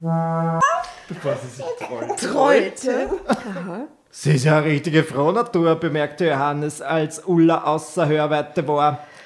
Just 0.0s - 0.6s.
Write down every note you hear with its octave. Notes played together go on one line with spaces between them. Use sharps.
E3